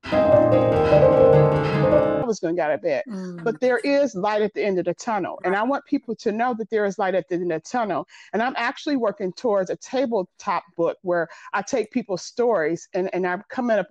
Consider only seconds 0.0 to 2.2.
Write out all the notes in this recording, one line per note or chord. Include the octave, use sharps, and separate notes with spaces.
G#3 C4 D#4 D#5
D#5
A#2 D5
G#3 C4 D#4 C5
D#2 A#4
D3 G#3 D5
C5
D#2 A#4
C5
D3 G#3
D2
D3 G#3 D#4
C5
D2 D5